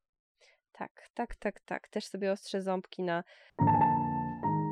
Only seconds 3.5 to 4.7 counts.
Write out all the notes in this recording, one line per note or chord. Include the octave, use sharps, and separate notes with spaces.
F2 D3 F3 A#3 A#5
A5
G#5
A5
D#3 G#3 A#5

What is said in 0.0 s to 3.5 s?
Tak, tak, tak, tak. Też sobie ostrzę ząbki na